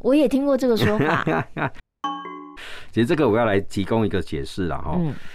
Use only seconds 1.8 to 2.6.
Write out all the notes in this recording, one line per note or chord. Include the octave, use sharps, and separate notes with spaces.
D4 C#6
F#4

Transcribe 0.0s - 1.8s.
我也听过这个说法。